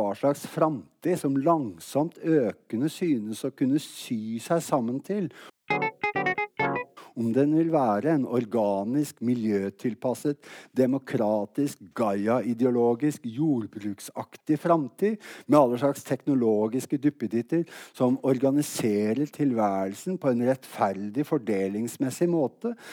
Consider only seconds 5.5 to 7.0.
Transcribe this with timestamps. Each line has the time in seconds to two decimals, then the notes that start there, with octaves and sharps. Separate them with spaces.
5.70 D3 F#3 B3 G#4
5.82 A4
6.04 G#4
6.15 D3 F#3 B3 G4
6.26 F#4
6.38 G#4
6.59 C#3 F#3 A#3 C#4 F4 A4
6.76 B4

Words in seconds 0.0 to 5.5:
hva slags framtid som langsomt økende synes å kunne sy seg sammen til